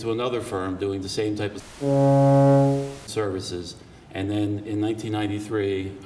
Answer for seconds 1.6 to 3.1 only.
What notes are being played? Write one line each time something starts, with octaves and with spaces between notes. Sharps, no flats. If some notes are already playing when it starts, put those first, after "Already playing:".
C#3